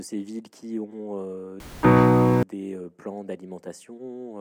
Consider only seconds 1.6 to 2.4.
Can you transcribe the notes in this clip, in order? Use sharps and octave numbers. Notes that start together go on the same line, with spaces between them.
B2 F#3 B3 D#4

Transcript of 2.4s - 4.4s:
des plans d'alimentation